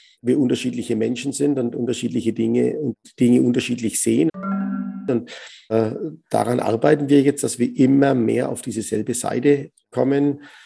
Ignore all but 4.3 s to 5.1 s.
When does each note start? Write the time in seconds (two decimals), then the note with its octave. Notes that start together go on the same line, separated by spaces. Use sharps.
4.34 F#3
4.43 G3
4.52 B3
4.60 C4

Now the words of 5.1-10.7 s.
Und äh, daran arbeiten wir jetzt, dass wir immer mehr auf diese selbe Seite kommen,